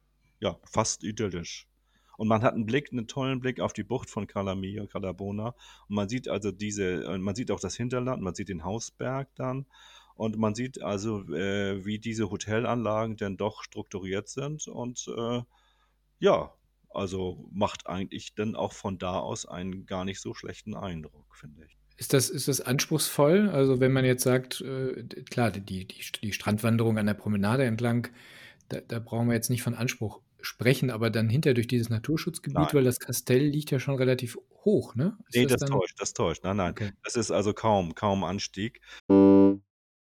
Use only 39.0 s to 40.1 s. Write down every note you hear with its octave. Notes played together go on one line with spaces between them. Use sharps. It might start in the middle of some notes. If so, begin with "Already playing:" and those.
G2